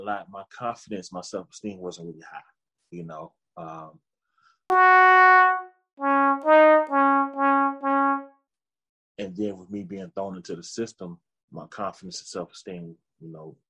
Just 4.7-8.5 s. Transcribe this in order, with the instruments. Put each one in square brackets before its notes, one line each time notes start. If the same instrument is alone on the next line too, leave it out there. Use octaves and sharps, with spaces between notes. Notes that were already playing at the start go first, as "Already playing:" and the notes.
Already playing: [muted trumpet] F#4
C#4
D#4
C#4
C#4
C#4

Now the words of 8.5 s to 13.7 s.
and then with me being thrown into the system, my confidence and self esteem, you know,